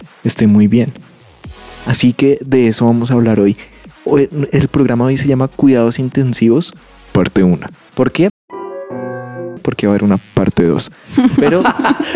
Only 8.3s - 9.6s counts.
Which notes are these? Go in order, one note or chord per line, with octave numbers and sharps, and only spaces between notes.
F4 G4 B5
C#5
B2 C5
F3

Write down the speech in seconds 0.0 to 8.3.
esté muy bien. Así que de eso vamos a hablar hoy. Hoy- El programa hoy se llama Cuidados Intensivos, parte 1. ¿Por qué?